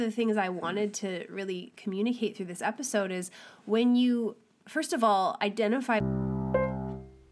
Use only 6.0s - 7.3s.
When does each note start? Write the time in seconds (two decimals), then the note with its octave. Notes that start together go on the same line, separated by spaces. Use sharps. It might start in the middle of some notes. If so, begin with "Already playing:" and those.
Already playing: C2 C3 G3
6.54 C5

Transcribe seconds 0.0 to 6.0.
of the things i wanted to really communicate through this episode is when you first of all identify